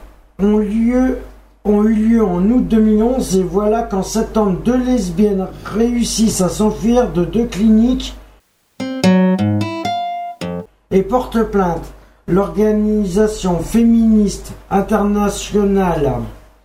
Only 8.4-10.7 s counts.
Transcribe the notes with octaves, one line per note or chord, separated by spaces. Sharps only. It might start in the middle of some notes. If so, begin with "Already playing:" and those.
C4
F#3
G#2
E4
F5
F2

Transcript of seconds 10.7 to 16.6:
et portent plainte. L'organisation féministe internationale